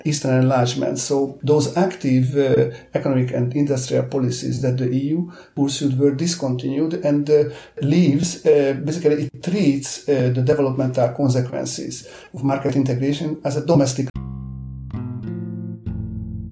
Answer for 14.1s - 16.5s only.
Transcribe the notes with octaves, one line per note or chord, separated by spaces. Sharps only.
C2
G#2 B2
A2 F3
G#1 F2 A2